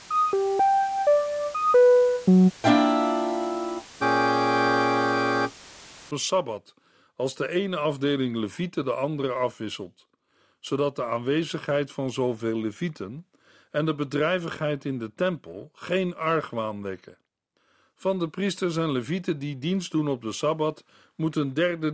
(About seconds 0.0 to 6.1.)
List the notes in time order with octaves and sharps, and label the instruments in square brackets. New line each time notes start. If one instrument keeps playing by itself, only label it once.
[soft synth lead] D#6
G4
G5
D5
D#6
B4
F#3
[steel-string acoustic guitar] A#3 D4 E4 F4 G5
[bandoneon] A#2 C#4 G#4 G5 D6 G6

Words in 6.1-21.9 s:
een sabbat, als de ene afdeling levieten de andere afwisselt, zodat de aanwezigheid van zoveel levieten en de bedrijvigheid in de tempel geen argwaan wekken. Van de priesters en levieten die dienst doen op de sabbat, moet een derde